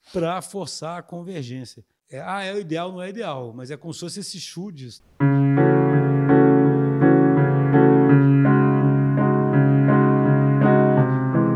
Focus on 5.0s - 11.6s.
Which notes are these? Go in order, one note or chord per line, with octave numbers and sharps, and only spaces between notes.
C#3
E3 A3 C#4 F#4
C#3
E3 A3 C#4 F#4
C#3
E3 A3 C#4 F#4
C#3
E3 A3 C#4 F#4
C#3
G#3 D#4 F#4
C#3
G#3 D#4 F#4
C#3
G#3 D#4 F#4
C#3
G#3 D#4 F#4
C3
E3 G#3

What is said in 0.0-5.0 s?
para forçar a convergência. É, ah, é o ideal, não é ideal, mas é como se fosse esses chutes,